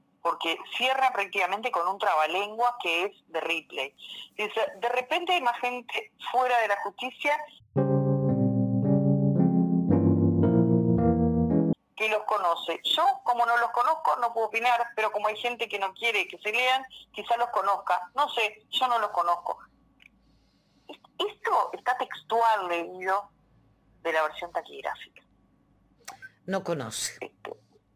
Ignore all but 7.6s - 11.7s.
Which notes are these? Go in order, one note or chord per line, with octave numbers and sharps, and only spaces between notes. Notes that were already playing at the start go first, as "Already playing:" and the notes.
C#3 G3 C#4 G4 C5
A#2 G3 C4
C#3 G3 C#4
F3 G#3 C4
G2 E3 A#3 C#4 F4
A#2 F3 A#3 E4 A#4
E2 E3 A#3
E3 G#3 C#4